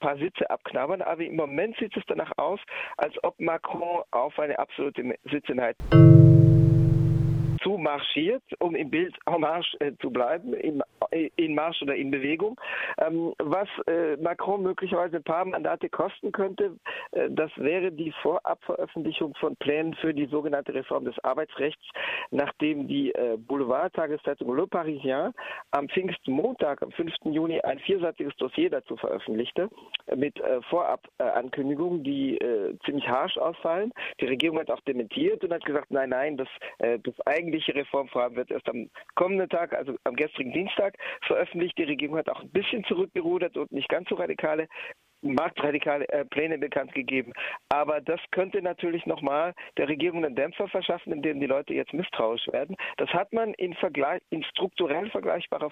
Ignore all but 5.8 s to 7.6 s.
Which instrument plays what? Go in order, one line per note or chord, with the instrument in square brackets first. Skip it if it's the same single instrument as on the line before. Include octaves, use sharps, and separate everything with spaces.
[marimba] A2 C3 D#3 E4